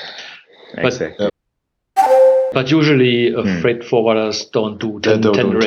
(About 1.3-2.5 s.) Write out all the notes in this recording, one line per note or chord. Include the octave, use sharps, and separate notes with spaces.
G5
A5
C5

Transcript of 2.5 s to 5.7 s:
but usually uh, Mm. freight forwarders don't do They ten- don't do tendering.